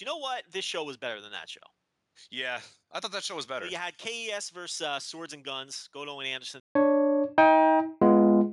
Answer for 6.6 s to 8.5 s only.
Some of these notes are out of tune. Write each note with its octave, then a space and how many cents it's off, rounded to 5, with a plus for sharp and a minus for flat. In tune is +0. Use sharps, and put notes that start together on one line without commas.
D4 +0 C#5 +0
D#4 +30 G5 +20
G#3 +0 B3 +0 F4 -20